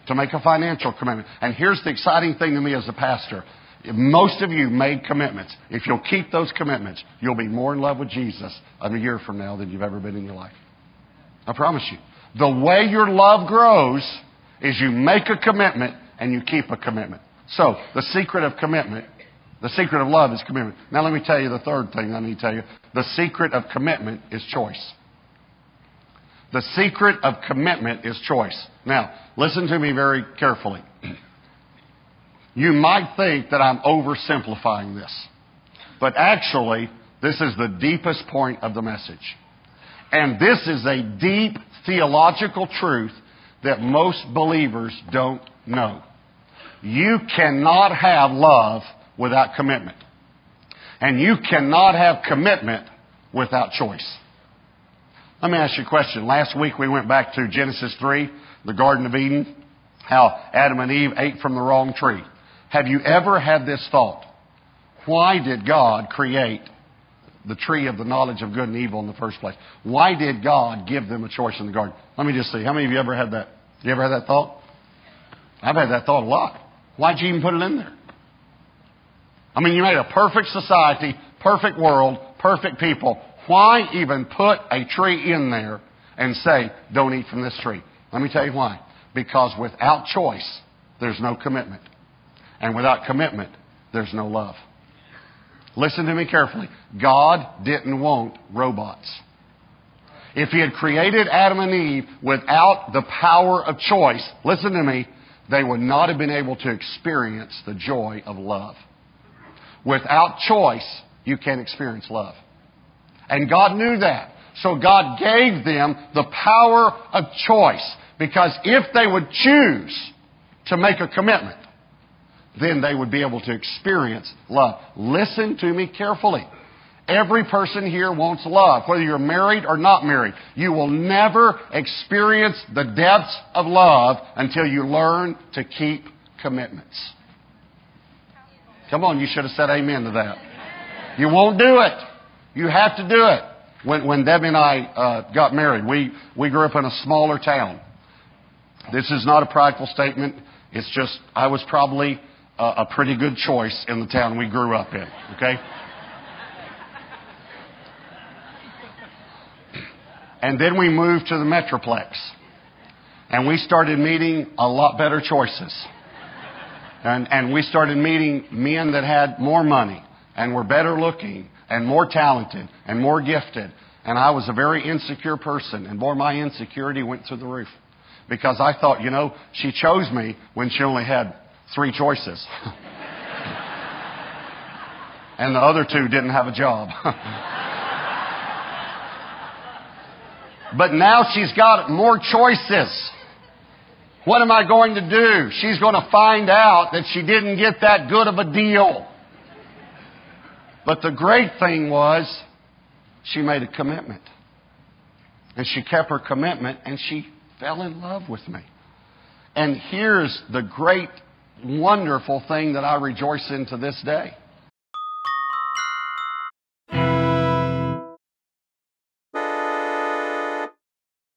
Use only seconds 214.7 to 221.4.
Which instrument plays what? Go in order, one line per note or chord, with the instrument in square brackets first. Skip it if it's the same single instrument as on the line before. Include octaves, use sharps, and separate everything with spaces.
[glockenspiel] D#6
C#6 D#6 A#6
C6 E6
F6 F#6 C7 F#7
E6
[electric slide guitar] F2 C3 E3 [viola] E4 B4
[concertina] D4 F4 G#4 A4 B4 D#5